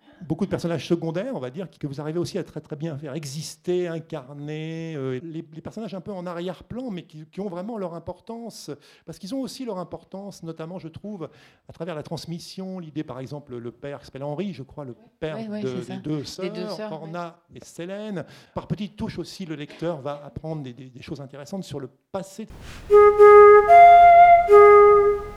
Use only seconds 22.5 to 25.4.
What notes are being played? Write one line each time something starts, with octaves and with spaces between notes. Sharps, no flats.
G#4
G#4
F5
G#4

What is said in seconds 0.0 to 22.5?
beaucoup de personnages secondaires, on va dire, que vous arrivez aussi à très très bien faire exister, incarner, euh, les, personnages un peu en arrière-plan, mais qui, ont vraiment leur importance, parce qu'ils ont aussi leur importance, notamment, je trouve, à travers la transmission, l'idée, par exemple, le père qui s'appelle Henri, je crois, le père de, des deux sœurs, Orna et Célène. Par petites touches aussi, le lecteur va apprendre des, choses intéressantes sur le passé de